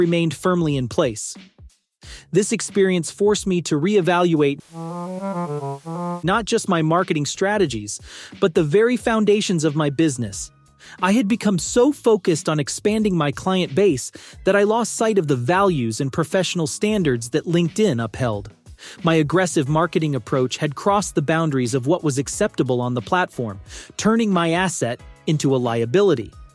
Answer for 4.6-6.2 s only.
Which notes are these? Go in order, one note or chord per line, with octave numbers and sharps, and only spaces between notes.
E3
F3
F#3
G3
F3
D3
C#3
E3
F3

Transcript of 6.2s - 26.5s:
not just my marketing strategies, but the very foundations of my business. I had become so focused on expanding my client base that I lost sight of the values and professional standards that LinkedIn upheld. My aggressive marketing approach had crossed the boundaries of what was acceptable on the platform, turning my asset into a liability.